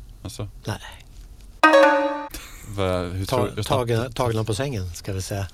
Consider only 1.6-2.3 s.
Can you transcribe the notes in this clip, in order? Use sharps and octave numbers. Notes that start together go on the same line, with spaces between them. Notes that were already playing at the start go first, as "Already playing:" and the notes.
D#4
C#5
D4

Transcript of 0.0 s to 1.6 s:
Alltså, Nej.